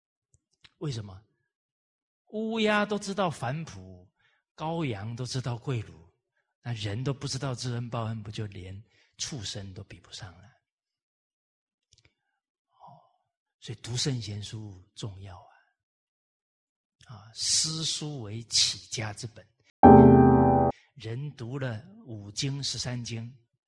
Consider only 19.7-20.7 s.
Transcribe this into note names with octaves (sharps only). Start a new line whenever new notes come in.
E2 C3 A3 G5